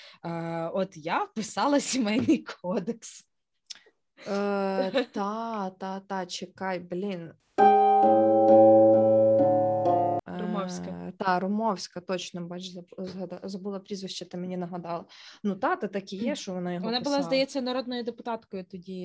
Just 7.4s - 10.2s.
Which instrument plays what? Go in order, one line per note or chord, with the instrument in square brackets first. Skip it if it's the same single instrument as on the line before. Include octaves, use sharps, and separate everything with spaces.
[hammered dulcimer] G#3 G5
A2
A2
A2
D3
F3